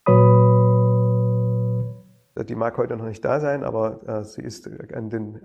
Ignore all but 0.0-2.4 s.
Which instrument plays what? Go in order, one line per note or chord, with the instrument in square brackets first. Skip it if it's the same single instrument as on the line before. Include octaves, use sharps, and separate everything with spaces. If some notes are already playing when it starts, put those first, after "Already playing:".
[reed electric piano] A#2 F#3 B4 C#5 B5 D#6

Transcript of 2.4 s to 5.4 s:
Äh, die mag heute noch nicht da sein, aber äh, sie ist an den,